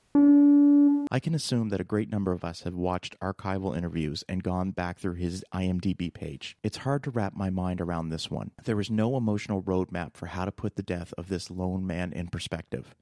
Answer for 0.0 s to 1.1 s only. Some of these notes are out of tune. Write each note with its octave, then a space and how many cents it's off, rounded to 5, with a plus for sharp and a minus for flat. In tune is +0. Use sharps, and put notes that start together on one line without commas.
D4 -35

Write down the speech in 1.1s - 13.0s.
I can assume that a great number of us have watched archival interviews and gone back through his IMDb page. It's hard to wrap my mind around this one. There is no emotional roadmap for how to put the death of this lone man in perspective.